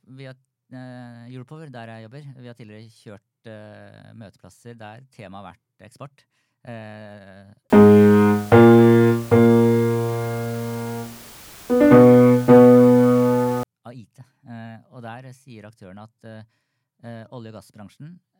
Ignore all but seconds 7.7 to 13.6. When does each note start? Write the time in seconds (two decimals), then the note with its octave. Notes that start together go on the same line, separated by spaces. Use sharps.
7.73 G#2 G#3
8.52 A#2 A#3
9.31 A#2 A#3
11.70 B3
11.81 D4
11.91 B2 B3
12.48 B2 B3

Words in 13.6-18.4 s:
av IT. og der sier aktørene at olje- og gassbransjen